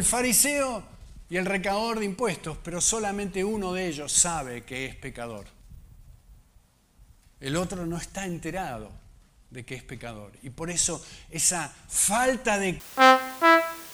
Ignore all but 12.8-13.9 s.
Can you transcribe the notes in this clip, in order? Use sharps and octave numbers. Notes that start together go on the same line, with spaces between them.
C4
E4